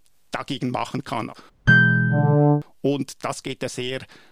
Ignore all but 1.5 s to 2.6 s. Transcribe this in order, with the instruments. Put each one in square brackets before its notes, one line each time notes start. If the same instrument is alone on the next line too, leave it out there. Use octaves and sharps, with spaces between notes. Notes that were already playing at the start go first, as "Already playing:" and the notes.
[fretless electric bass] B2 E3 G#3 [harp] G6
[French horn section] D3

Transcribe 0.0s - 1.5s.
dagegen machen kann.